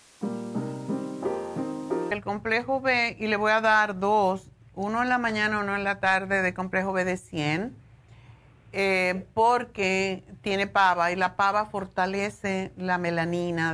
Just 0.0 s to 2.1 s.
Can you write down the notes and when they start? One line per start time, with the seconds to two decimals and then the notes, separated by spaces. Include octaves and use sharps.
0.21 A#2 G3 A#3
0.55 C3 G3 D#4 A#4
0.88 D#3 G3 C4
1.22 F2 F3 A#3 G4 A#4
1.56 D#3 C4 D#4
1.90 F3 D#4 G4 A#4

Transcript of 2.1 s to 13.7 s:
el complejo B, y le voy a dar dos, uno en la mañana, uno en la tarde de complejo B de 100, eh, porque tiene pava y la pava fortalece la melanina